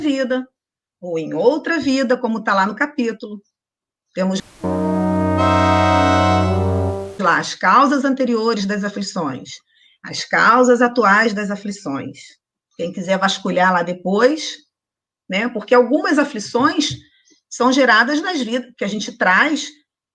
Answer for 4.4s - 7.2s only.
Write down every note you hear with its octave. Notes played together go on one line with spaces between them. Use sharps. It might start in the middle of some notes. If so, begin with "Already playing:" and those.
F#2 D#4
C5 E5 F#5
G3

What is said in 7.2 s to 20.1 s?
lá as causas anteriores das aflições, as causas atuais das aflições. Quem quiser vasculhar lá depois, né? Porque algumas aflições são geradas nas vidas que a gente traz,